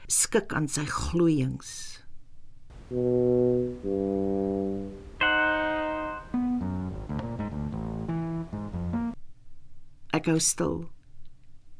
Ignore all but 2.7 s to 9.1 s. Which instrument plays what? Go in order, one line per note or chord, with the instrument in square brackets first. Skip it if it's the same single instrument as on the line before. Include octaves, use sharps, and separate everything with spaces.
[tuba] B2
G2
[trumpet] D#4 [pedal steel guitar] C5 F#5
[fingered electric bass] B3
F#2
G#1
D2
A#2
G#2
D2
A1
E3
G#2
F2
A#3